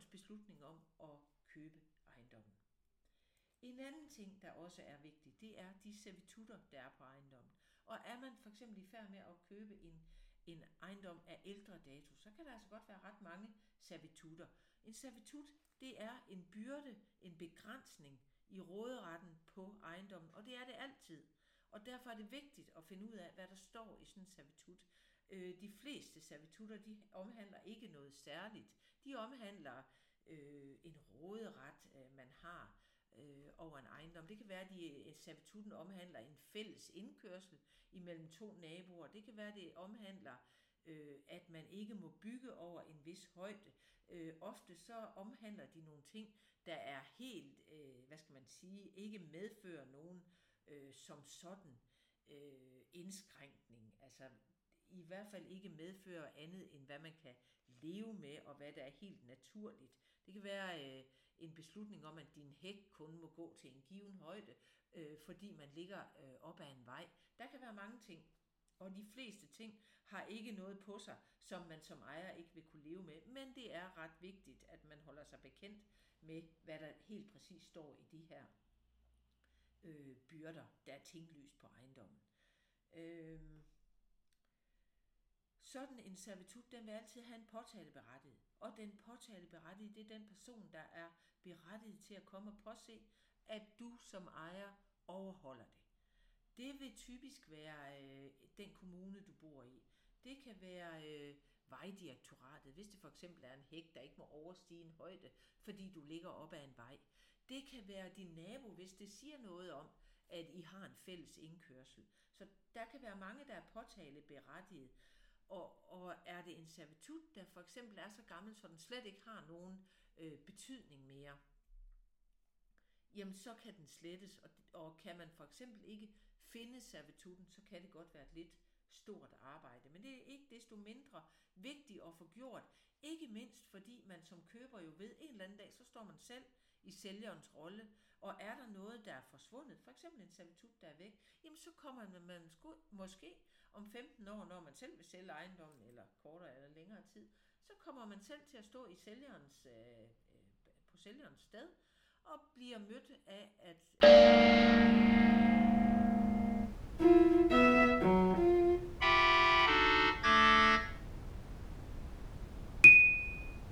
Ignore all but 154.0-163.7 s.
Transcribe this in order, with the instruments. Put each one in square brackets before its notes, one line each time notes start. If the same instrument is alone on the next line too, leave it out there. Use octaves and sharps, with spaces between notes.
[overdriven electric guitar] G#2 A#3 [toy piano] D5
[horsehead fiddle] E4 F4
B3 E5
F#3
F4
[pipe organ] F4 G4 E5 F#5 G5 B5
D4 D#4 F#4 A4
A3 D4 A4 D6 G#6 A#6
[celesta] D#7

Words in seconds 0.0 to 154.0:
beslutning om at købe ejendommen. En anden ting, der også er vigtig, det er de servitutter, der er på ejendommen. Og er man for eksempel i færd med at købe en, en ejendom af ældre dato, så kan der altså godt være ret mange servitutter. En servitut, det er en byrde, en begrænsning i råderetten på ejendommen, og det er det altid. Og derfor er det vigtigt at finde ud af, hvad der står i sådan en servitut. Øh, de fleste servitutter, de omhandler ikke noget særligt. De omhandler øh, en råderet, øh, man har øh, over en ejendom. Det kan være, at de, øh, servitutten omhandler en fælles indkørsel imellem to naboer. Det kan være, at det omhandler øh, at man ikke må bygge over en vis højde. Øh, ofte så omhandler de nogle ting, der er helt, øh, hvad skal man sige, ikke medfører nogen øh, som sådan øh, indskrænkning. Altså i hvert fald ikke medfører andet end hvad man kan leve med og hvad der er helt naturligt. Det kan være øh, en beslutning om, at din hæk kun må gå til en given højde, øh, fordi man ligger øh, op ad en vej. Der kan være mange ting. Og de fleste ting har ikke noget på sig, som man som ejer ikke vil kunne leve med. Men det er ret vigtigt, at man holder sig bekendt med, hvad der helt præcis står i de her øh, byrder, der er tinglyst på ejendommen. Øh, sådan en servitut, den vil altid have en påtaleberettiget. Og den påtaleberettigede, det er den person, der er berettiget til at komme og påse, at du som ejer overholder det. Det vil typisk være øh, den kommune, du bor i. Det kan være øh, vejdirektoratet, hvis det for eksempel er en hæk, der ikke må overstige en højde, fordi du ligger op ad en vej. Det kan være din nabo, hvis det siger noget om, at I har en fælles indkørsel. Så der kan være mange, der er påtaleberettiget. Og, og er det en servitut, der for eksempel er så gammel, så den slet ikke har nogen øh, betydning mere, jamen så kan den slettes, og, og kan man for eksempel ikke finde servitutten, så kan det godt være et lidt stort arbejde. Men det er ikke desto mindre vigtigt at få gjort, ikke mindst fordi man som køber jo ved, en eller anden dag, så står man selv i sælgerens rolle, og er der noget, der er forsvundet, for eksempel en servitut, der er væk, jamen så kommer man måske om 15 år, når man selv vil sælge ejendommen, eller kortere eller længere tid, så kommer man selv til at stå i sælgerens, øh, øh på sælgerens sted, og bliver mødt af, at